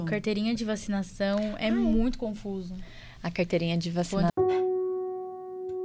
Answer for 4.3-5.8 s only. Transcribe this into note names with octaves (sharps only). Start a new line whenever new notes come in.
F#4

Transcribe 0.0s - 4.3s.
Carteirinha de vacinação é muito confuso. A carteirinha de vacinação.